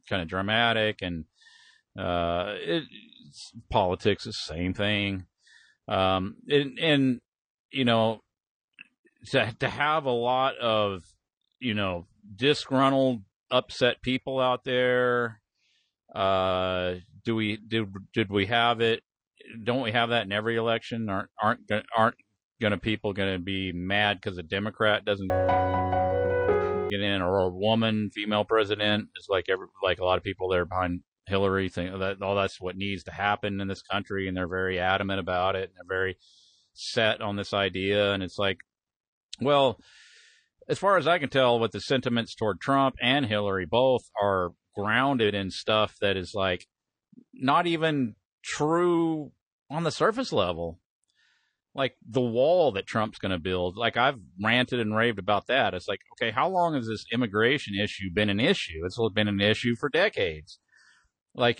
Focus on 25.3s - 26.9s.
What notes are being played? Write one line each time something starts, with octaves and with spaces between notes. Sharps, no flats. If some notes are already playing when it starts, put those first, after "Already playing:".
Already playing: F#2 F#3 B4 C#5 D#5 F#5
F#3 F#5 B5
F#3 F#5 B5
C#5 F#5
F#3
B4
F#3
B4
B4
F#3 G#4
F#3